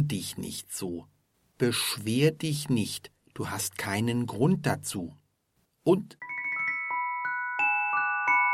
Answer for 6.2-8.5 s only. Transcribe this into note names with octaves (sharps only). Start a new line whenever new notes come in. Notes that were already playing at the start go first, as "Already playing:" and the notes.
B5 B6
C#7
B6
C#7
B6
E6 C#7
B6
B5
F#6
G#5 E7
D6 F#6
B5 C#7